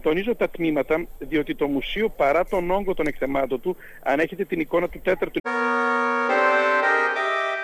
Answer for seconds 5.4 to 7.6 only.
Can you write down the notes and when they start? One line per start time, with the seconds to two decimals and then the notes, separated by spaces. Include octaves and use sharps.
5.45 B3 A#4 C#5
6.29 C4 D4 G4 A4 C5
6.82 G4 G#4 A#4 D#5
7.15 G4 D#5 E5 D6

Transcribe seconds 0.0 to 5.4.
τονίζω τα τμήματα, διότι το μουσείο παρά τον όγκο των εκθεμάτων του, αν έχετε την εικόνα του τέταρτου